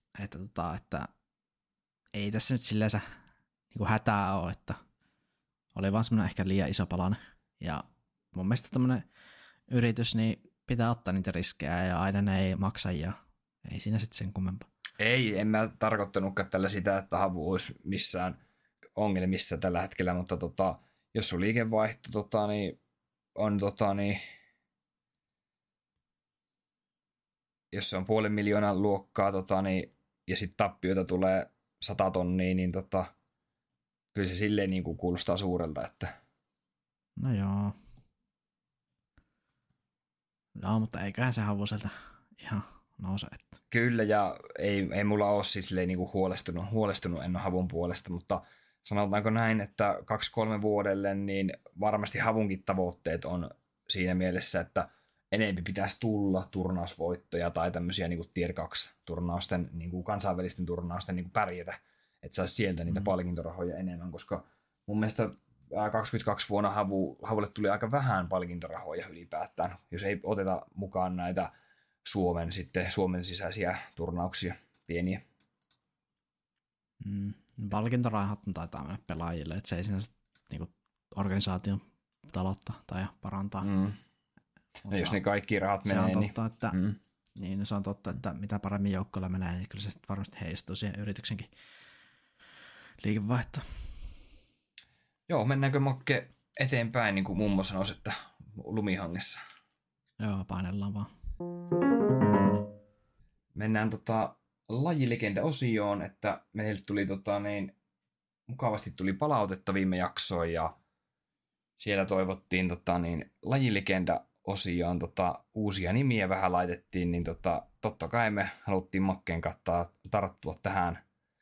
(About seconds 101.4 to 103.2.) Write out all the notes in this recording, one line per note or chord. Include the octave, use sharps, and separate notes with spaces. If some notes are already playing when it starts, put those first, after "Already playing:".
Already playing: F3
F3
C#4
A#3
G#3
C3
G#2
G2
G#2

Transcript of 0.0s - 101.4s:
että, tota, että ei tässä nyt silleen niin kuin hätää ole, että oli vaan semmoinen ehkä liian iso palanen. Ja mun mielestä tämmöinen yritys, niin pitää ottaa niitä riskejä ja aina ne ei maksa ja ei siinä sitten sen kummempaa. ei, en mä tarkoittanutkaan tällä sitä, että havu olisi missään ongelmissa tällä hetkellä, mutta tota, jos sun liikevaihto tota, niin, on tota, niin, jos se on puolen miljoonan luokkaa tota, niin, ja sitten tappioita tulee sata tonnia, niin tota, kyllä se silleen niin kuin kuulostaa suurelta, että No joo. No, mutta eiköhän se havuselta ihan nouse. Että. Kyllä, ja ei, ei mulla ole siis niin kuin huolestunut, huolestunut en ole havun puolesta, mutta sanotaanko näin, että kaksi-kolme vuodelle, niin varmasti havunkin tavoitteet on siinä mielessä, että enempi pitäisi tulla turnausvoittoja tai tämmöisiä niin kuin tier 2 turnausten, niin kuin kansainvälisten turnausten niin kuin pärjätä, että saisi sieltä niitä Mm. palkintorahoja enemmän, koska mun mielestä ää, 22 vuonna havu, havulle tuli aika vähän palkintorahoja ylipäätään, jos ei oteta mukaan näitä Suomen, sitten Suomen sisäisiä turnauksia, pieniä. Mm. Palkintorahat taitaa mennä pelaajille, että se ei sinänsä niin organisaation taloutta tai parantaa. Mm. Ja jos ne kaikki rahat se menee, on niin... totta, että, Mm. niin, no se on totta, että mitä paremmin joukkoilla menee, niin kyllä se varmasti heijastuu siihen yrityksenkin liikevaihtoon. Joo, mennäänkö Makke eteenpäin, niin kuin mummo sanoisi, että lumihangessa. Joo, painellaan vaan.